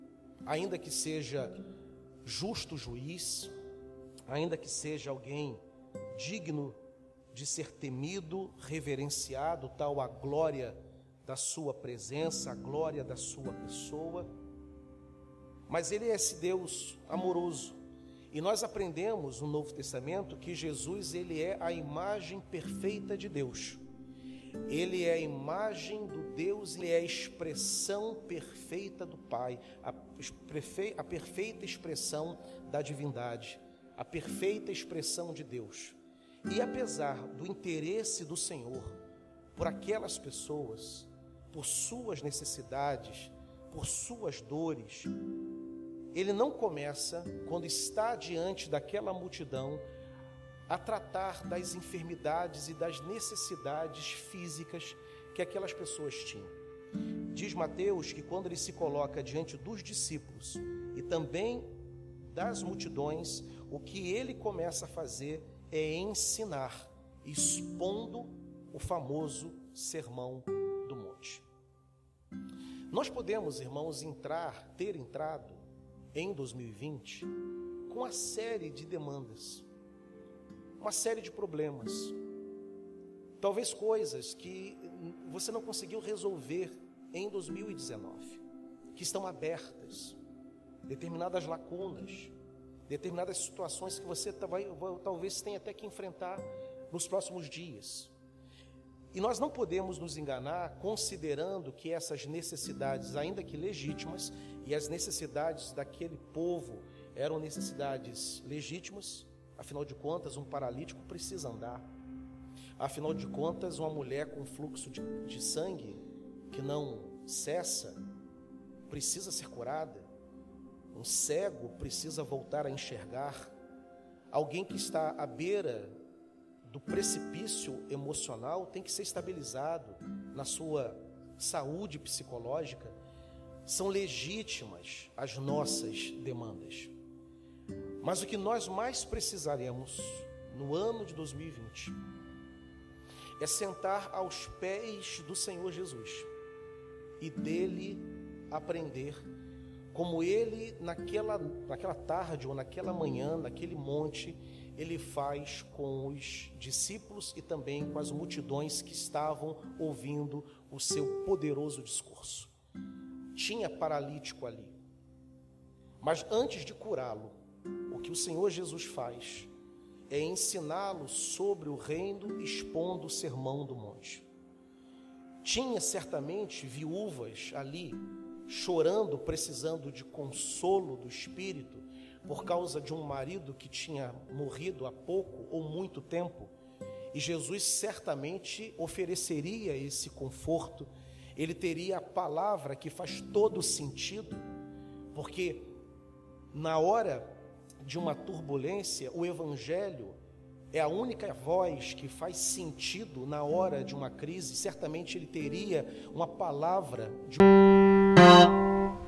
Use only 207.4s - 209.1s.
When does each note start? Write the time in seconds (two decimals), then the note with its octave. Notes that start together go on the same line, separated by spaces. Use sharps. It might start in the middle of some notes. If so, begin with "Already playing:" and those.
Already playing: G3
208.17 F3